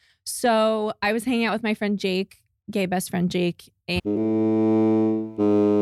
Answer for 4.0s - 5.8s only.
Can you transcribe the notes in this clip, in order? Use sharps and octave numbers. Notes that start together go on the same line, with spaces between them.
G#2
A2
G#2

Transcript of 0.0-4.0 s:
So I was hanging out with my friend Jake, gay best friend Jake, mm-hmm.